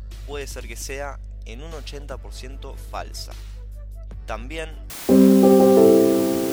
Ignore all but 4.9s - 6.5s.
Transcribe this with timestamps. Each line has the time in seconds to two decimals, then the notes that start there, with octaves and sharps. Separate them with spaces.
5.09 G3 C4
5.42 G4 C5
5.59 G4 C5
5.77 E4 A4